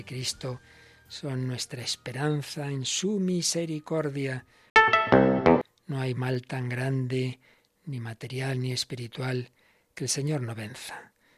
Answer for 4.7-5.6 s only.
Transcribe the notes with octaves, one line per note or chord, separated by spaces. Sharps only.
A4
E5
C2
E2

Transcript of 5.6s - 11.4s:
No hay mal tan grande, ni material ni espiritual, que el Señor no venza.